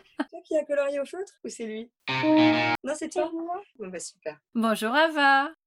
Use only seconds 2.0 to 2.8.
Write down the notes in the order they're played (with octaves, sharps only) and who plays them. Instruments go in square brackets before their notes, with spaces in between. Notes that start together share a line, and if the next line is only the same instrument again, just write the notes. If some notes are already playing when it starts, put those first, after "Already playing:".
[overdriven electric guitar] C3
[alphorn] D#4
[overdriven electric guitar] A#2
A#2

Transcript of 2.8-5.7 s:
Non, c'est toi? Bon, bah super. Bonjour Ava,